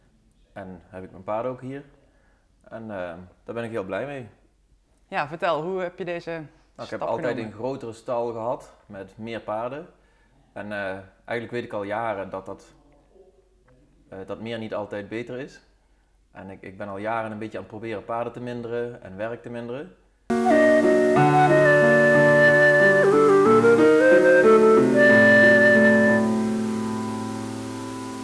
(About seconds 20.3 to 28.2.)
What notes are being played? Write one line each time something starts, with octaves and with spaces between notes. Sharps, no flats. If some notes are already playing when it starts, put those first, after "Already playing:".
Already playing: A#3 F#4
F#5
D4 D#5
F#3 D#5
D3 F#5
F#5
F#3 D#5
D5
A#3
D3
F#4
G3
G4
D4 A4
G4
A#2 A4
A#4
D#4 A#4
C5
F#3
C5
A3 A4
A4
C3
D5
A2
F#3
A3
A2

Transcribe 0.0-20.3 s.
En heb ik mijn paarden ook hier. En eh, daar ben ik heel blij mee. Ja, vertel, hoe heb je deze Nou, ik heb altijd genomen? een grotere stal gehad met meer paarden. En eh, eigenlijk weet ik al jaren dat dat, eh, dat meer niet altijd beter is. En ik, ik ben al jaren een beetje aan het proberen paarden te minderen en werk te minderen.